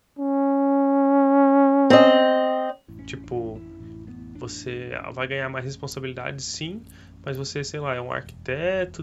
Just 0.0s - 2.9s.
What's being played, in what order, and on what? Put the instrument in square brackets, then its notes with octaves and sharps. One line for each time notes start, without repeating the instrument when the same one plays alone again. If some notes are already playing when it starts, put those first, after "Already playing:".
[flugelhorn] C#4
[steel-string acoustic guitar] C4 D#5